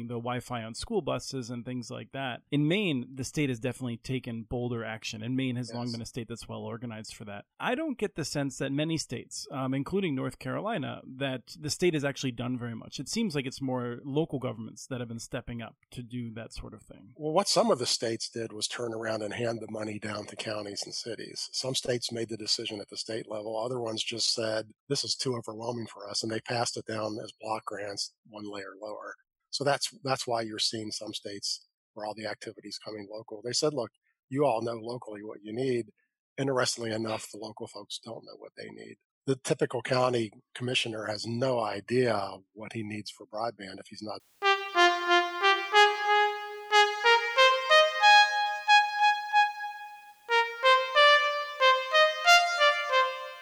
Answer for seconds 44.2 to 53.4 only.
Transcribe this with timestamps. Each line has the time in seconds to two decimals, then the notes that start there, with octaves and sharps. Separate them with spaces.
44.44 G4
44.76 F4
45.09 F4
45.42 G4
45.74 G#4
46.07 G#4
46.72 G#4
47.05 A#4
47.38 C5
47.71 D#5
48.03 G#5
48.68 G#5
49.01 G#5
49.33 G#5
50.31 A#4
50.64 C5
50.96 D5
51.61 C5
51.94 D#5
52.27 F5
52.60 D5
52.92 C5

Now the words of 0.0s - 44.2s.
the Wi-Fi on school buses and things like that. In Maine, the state has definitely taken bolder action, and Maine has yes. long been a state that's well organized for that. I don't get the sense that many states, um, including North Carolina, that the state has actually done very much. It seems like it's more local governments that have been stepping up to do that sort of thing. Well, what some of the states did was turn around and hand the money down to counties and cities. Some states made the decision at the state level. Other ones just said, this is too overwhelming for us. And they passed it down as block grants one layer lower. So that's, that's why you're seeing some states where all the activities coming local. They said, look, you all know locally what you need. Interestingly enough, the local folks don't know what they need. The typical county commissioner has no idea what he needs for broadband if he's not